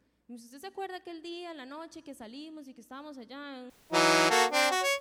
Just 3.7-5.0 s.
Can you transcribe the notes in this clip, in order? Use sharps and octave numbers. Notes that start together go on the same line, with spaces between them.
E3 F#3 D#4
A#3 F#4 A4
C4 D4
F#4
C#5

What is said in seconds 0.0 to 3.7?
Y ¿Usted se acuerda aquel día, la noche que salimos y que estábamos allá en